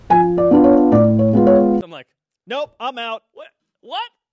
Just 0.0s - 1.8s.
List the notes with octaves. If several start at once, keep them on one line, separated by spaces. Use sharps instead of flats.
F3 G#5
D5
B3 D4 F4
C#5
A2 D5
C#5
G#3 B3 F4
C#5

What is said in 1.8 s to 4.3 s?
I'm like, Nope, I'm out. what? What?